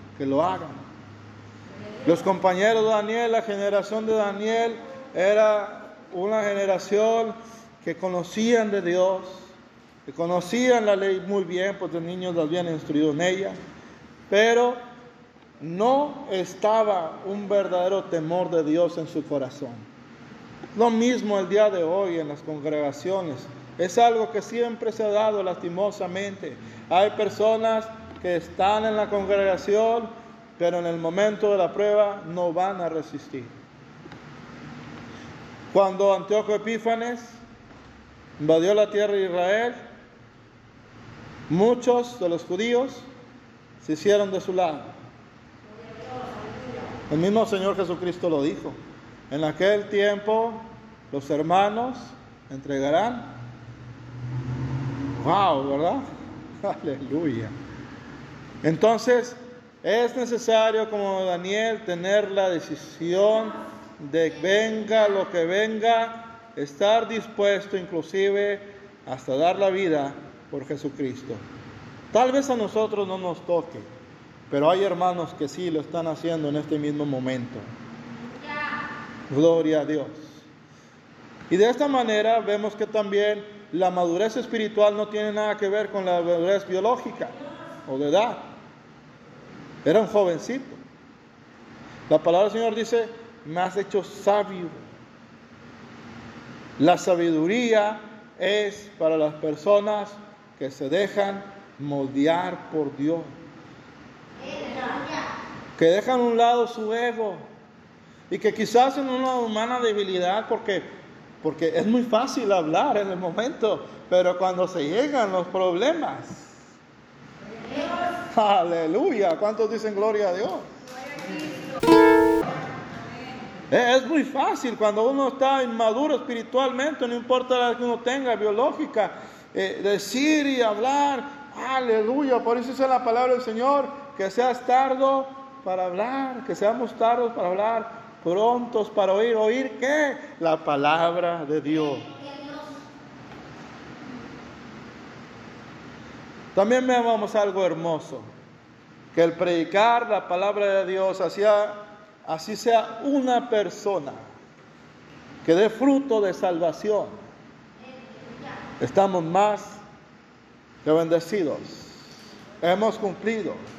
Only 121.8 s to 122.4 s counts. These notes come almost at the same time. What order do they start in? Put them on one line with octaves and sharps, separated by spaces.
A#4 E4 A4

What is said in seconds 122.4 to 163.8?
Es muy fácil cuando uno está inmaduro espiritualmente, no importa la que uno tenga biológica, eh, decir y hablar, aleluya, por eso es la palabra del Señor, que seas tardo para hablar, que seamos tardos para hablar, prontos para oír, oír qué? La palabra de Dios. También vemos algo hermoso, que el predicar la palabra de Dios hacía así sea una persona que dé fruto de salvación, estamos más que bendecidos. Hemos cumplido.